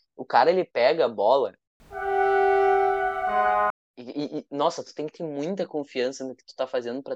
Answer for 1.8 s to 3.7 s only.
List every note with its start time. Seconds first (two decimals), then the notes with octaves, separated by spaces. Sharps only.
1.93 G4 E5 F#5
3.28 G#3 F#5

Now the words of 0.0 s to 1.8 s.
O cara, ele pega a bola